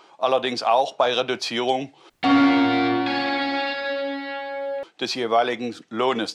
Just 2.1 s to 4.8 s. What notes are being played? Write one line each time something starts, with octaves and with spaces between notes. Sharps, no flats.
C#4 F4 A#4 F#5
C#5 G#5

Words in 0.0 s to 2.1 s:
allerdings auch bei Reduzierung